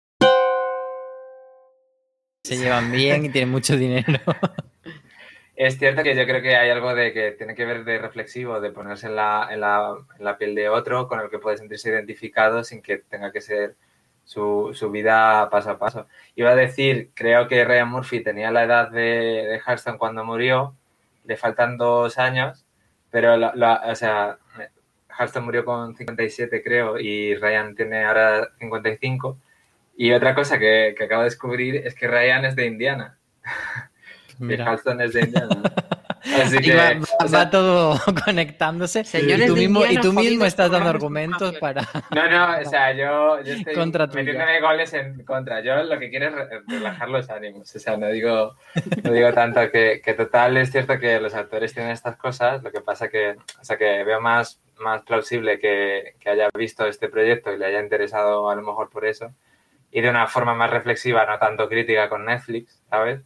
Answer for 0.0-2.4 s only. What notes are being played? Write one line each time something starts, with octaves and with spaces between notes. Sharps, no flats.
C5 F#5 G5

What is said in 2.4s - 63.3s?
Se llevan bien y tienen mucho dinero. es cierto que yo creo que hay algo de que tiene que ver de reflexivo, de ponerse en la, en la, en la piel de otro con el que puede sentirse identificado sin que tenga que ser su, su, vida paso a paso. Iba a decir, creo que Ryan Murphy tenía la edad de, de Hearthstone cuando murió, le faltan dos años, pero, la, o sea, Halston murió con 57, creo, y Ryan tiene ahora 55. Y otra cosa que, acabo de descubrir es que Ryan es de Indiana. y Halston es de Indiana. Así que, va, todo conectándose. Señores y tú mismo, y tú mismo estás dando argumentos para. No, no, o sea, yo, yo estoy contra metiéndome goles en contra. Yo lo que quiero es relajar los ánimos. O sea, no digo, no digo tanto que, que total es cierto que los actores tienen estas cosas. Lo que pasa que, o sea, que veo más más plausible que, haya visto este proyecto y le haya interesado a lo mejor por eso. Y de una forma más reflexiva, no tanto crítica con Netflix, ¿sabes?